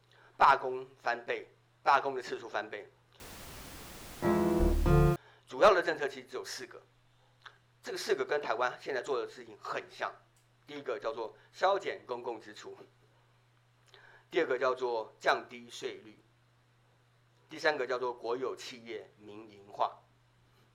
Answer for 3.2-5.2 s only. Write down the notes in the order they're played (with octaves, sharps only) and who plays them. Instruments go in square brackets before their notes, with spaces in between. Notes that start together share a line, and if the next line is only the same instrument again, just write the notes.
[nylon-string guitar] F2 E3 G#3
[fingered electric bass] D1
[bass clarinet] D3 [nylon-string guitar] F3